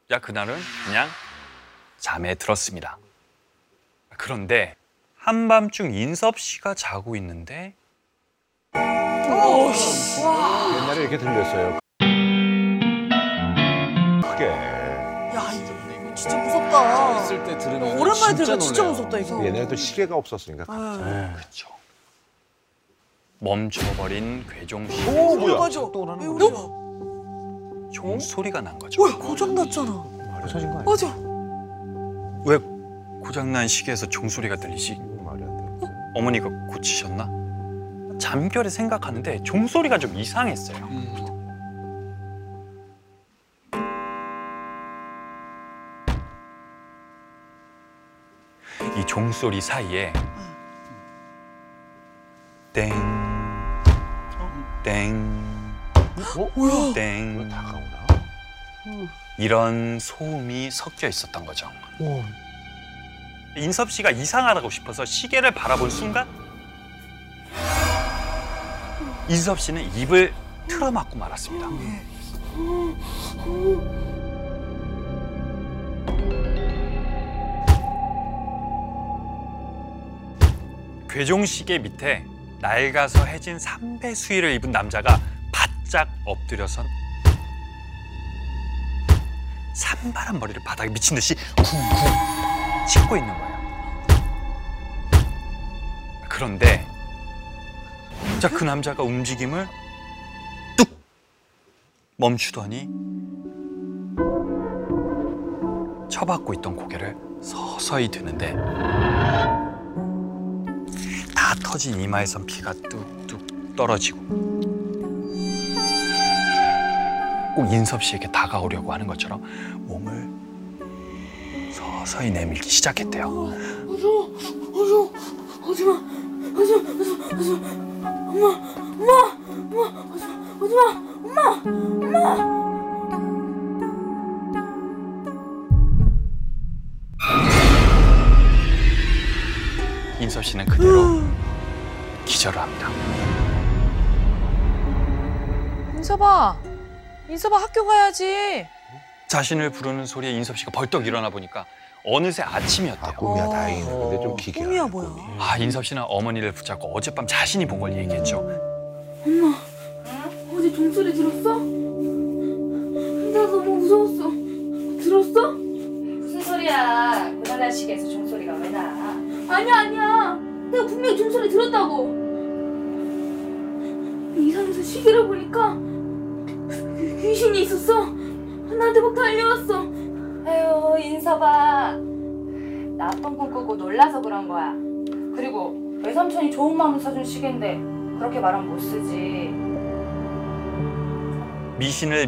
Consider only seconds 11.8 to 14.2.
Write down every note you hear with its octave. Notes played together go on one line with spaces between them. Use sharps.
G3 A#3 B3 G4
A#3
B3 D#5 E5 F#5
F2
D3 A#3 C#4 F4 A#4 E5
F3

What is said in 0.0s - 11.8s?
야 그날은 그냥 잠에 들었습니다. 그런데 한밤중 인섭 씨가 자고 있는데 옛날에 이렇게 들렸어요.